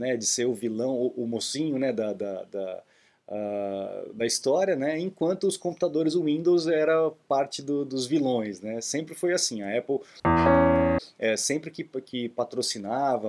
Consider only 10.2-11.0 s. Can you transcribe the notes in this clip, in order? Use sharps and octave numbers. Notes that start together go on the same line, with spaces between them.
E2
C#4